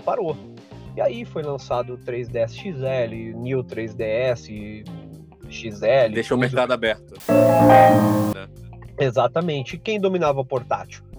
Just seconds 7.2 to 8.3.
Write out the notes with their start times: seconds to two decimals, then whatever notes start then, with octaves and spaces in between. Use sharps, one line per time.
7.29 A#1 C#5 E5
7.49 E5 G#5
7.59 A#1
7.69 D#5 G5
7.89 G#2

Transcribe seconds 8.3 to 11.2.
né? Exatamente. E quem dominava o portátil?